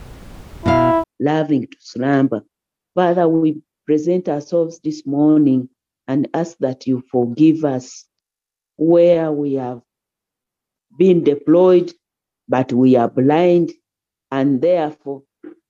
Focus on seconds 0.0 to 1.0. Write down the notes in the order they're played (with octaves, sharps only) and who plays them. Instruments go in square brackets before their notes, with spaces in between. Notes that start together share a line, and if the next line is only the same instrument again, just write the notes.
[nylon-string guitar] B2 F5 [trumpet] E4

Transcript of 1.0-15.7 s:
loving to slumber. Father, we present ourselves this morning and ask that you forgive us where we have been deployed, but we are blind, and therefore